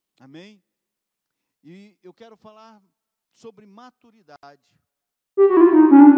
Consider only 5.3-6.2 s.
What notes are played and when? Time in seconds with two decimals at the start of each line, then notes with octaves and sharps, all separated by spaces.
5.37 G4
5.50 F#4
5.57 E4
5.61 F4
5.73 D#4
5.91 C#4
6.00 D4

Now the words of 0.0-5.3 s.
Amém? E eu quero falar sobre maturidade.